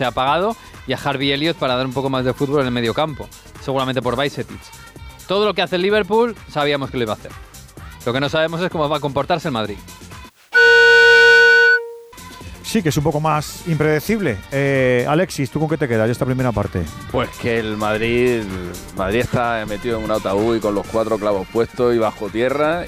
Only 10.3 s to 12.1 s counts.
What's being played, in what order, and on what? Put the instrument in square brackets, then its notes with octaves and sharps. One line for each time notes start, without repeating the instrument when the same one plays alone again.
[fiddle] A#4 [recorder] F#6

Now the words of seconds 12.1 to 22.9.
Sí, que es un poco más impredecible. Eh, Alexis, ¿tú con qué te quedas esta primera parte? Pues que el Madrid, Madrid está metido en un ataúd y con los cuatro clavos puestos y bajo tierra